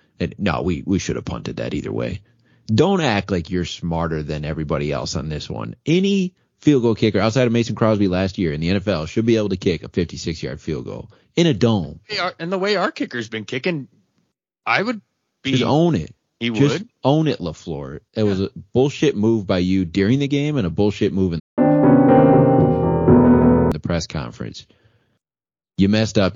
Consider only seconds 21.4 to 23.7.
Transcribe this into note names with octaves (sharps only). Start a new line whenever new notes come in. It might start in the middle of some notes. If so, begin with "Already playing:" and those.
D#3 C4 D4
C3 B3 C#4
D#3 A#3 C4
C3
E1
E2
E1 A3 B3
A3 B3
E2
A3 B3